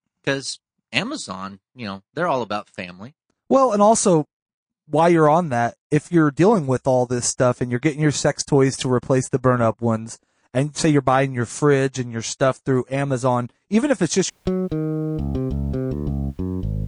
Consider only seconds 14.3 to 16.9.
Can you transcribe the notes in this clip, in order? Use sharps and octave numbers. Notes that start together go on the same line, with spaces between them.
F#3
D#3
C#2
C3
C#2
C3
D2
C#2
F#2
G#1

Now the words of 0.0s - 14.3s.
Because Amazon, you know, they're all about family. Well, and also while you're on that, if you're dealing with all this stuff and you're getting your sex toys to replace the burn up ones, and say you're buying your fridge and your stuff through Amazon, even if it's just